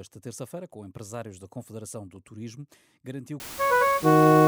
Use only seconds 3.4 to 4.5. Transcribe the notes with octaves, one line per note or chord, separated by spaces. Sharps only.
C#5
B4
C#5
D#3 F#4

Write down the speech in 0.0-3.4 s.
esta terça-feira com empresários da Confederação do Turismo. Garantiu